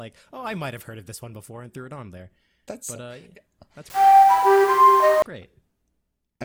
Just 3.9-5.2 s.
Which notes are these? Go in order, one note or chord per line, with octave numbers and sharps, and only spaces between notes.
G5
B5
G4
C6
D#5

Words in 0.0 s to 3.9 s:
like, oh, I might have heard of this one before and threw it on there. That's But uh, that's